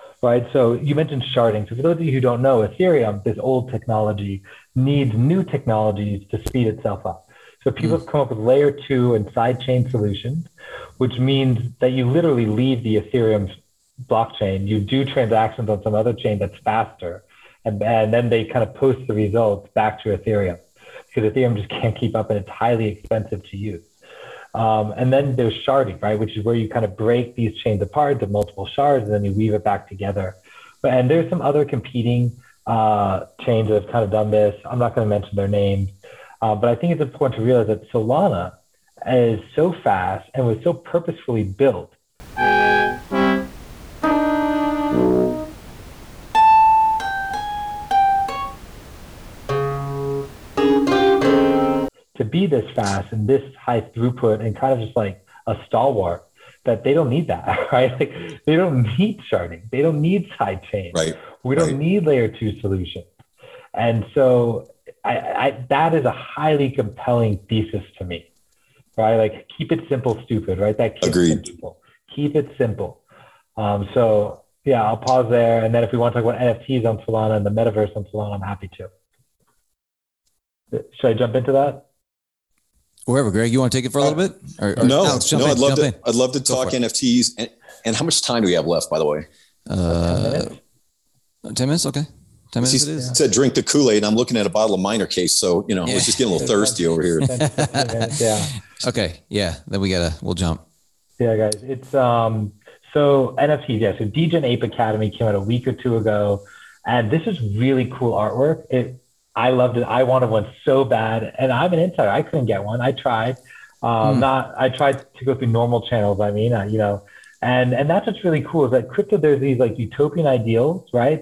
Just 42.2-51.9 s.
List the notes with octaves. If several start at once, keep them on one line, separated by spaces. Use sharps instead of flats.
B2 G#3 G5 G#5
G3 C4 C#4 E4 G4
D4 D#4
B1
A5
G5
G#5
G5
C#5
C#3
C#4 D4 G#4 A#4
F4 G4
D#3 C4 C#4 G#4 A4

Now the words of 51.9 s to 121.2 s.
to be this fast and this high throughput and kind of just like a stalwart that they don't need that, right? Like they don't need sharding. They don't need side chain. Right. We don't right. need layer two solutions. And so I, I, that is a highly compelling thesis to me, right? Like keep it simple, stupid, right? That keeps Agreed. Simple. Keep it simple. Um, so yeah, I'll pause there. And then if we want to talk about NFTs on Solana and the metaverse on Solana, I'm happy to. Should I jump into that? wherever. Greg, you want to take it for a little bit? Or, or no, Alex, no, in, I'd love to. In. I'd love to talk NFTs. And, and how much time do we have left, by the way? Uh, 10 minutes. Okay. 10 minutes he said drink the Kool-Aid. I'm looking at a bottle of minor case. So, you know, yeah. let's just get a little thirsty over here. yeah. Okay. Yeah. Then we gotta, we'll jump. Yeah, guys. It's, um, so NFTs. Yeah. So Degen Ape Academy came out a week or two ago and this is really cool artwork. It, I loved it. I wanted one so bad, and I'm an insider. I couldn't get one. I tried. Um, mm. Not. I tried to go through normal channels. I mean, uh, you know, and and that's what's really cool is that crypto. There's these like utopian ideals, right?